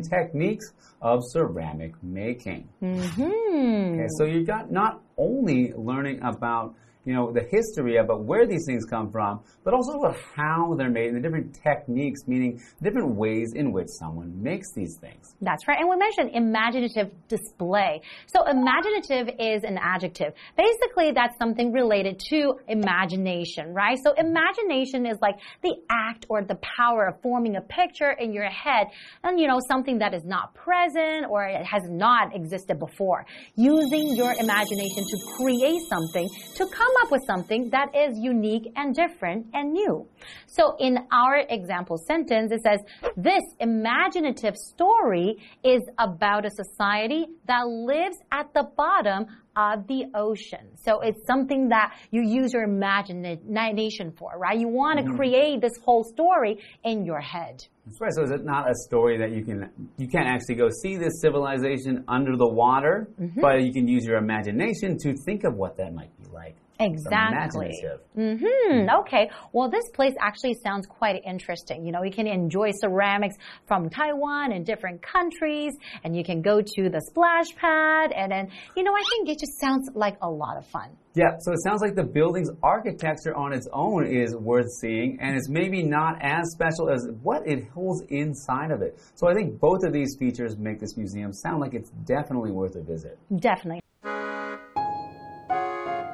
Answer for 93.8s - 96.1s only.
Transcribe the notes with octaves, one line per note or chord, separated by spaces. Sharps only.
G#3 C#4 G#4 B4
G#5
F4 G#4 C#5 F#5
F5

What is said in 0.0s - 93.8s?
techniques of ceramic making. Mm -hmm. Okay, so you got not only learning about you know, the history about uh, where these things come from, but also about how they're made and the different techniques, meaning different ways in which someone makes these things. That's right. And we mentioned imaginative display. So imaginative is an adjective. Basically, that's something related to imagination, right? So imagination is like the act or the power of forming a picture in your head and, you know, something that is not present or it has not existed before. Using your imagination to create something to come up with something that is unique and different and new. So in our example sentence, it says, this imaginative story is about a society that lives at the bottom of the ocean. So it's something that you use your imagination for, right? You want to mm -hmm. create this whole story in your head. That's right. So is it not a story that you can you can't actually go see this civilization under the water, mm -hmm. but you can use your imagination to think of what that might be like. Exactly. Mm -hmm. Okay. Well, this place actually sounds quite interesting. You know, you can enjoy ceramics from Taiwan and different countries, and you can go to the splash pad, and then, you know, I think it just sounds like a lot of fun. Yeah, so it sounds like the building's architecture on its own is worth seeing, and it's maybe not as special as what it holds inside of it. So I think both of these features make this museum sound like it's definitely worth a visit. Definitely.